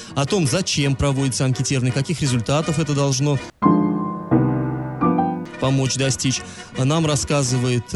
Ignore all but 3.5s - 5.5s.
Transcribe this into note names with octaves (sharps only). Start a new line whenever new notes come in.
G#1 G2 D3 F3 G#3 C6
C2 C3 D#3 B3
G2 F3 B3 D6
G5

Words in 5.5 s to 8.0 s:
помочь достичь. Нам рассказывает